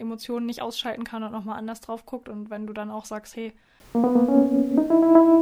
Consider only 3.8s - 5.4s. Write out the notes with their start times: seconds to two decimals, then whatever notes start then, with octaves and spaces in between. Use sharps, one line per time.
3.95 A#3
4.04 B3
4.15 A#3
4.28 C#4
4.78 D#4
4.90 E4
5.02 E4
5.15 E4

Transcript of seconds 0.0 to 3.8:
Emotionen nicht ausschalten kann und nochmal anders drauf guckt. Und wenn du dann auch sagst, hey,